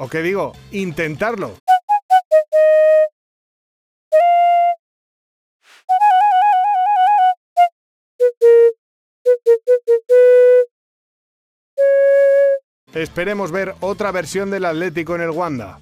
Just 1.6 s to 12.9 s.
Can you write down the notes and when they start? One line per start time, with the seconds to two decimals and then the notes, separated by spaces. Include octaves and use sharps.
1.68 F#5
1.89 G#5
2.11 F#5
2.32 D#5
2.53 D#5
4.12 D#5
4.20 F5
5.89 F#5
6.00 G#5
6.11 F#5
6.21 G#5
6.32 F#5
6.42 G#5
6.53 F#5
6.64 G#5
6.75 F#5
6.86 G#5
6.96 F#5
7.07 G#5
7.18 F#5
7.57 F5
8.20 B4
8.42 A#4
9.26 B4
9.46 A#4
9.68 B4
9.88 A#4
10.10 B4
11.78 C#5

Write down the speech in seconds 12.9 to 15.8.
Esperemos ver otra versión del Atlético en el Wanda.